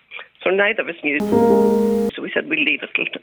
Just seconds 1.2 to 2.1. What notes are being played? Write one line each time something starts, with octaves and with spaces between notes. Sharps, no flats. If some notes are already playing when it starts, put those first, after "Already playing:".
Already playing: G#3
A#3
G#3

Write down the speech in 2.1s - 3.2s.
So we said we'll leave it till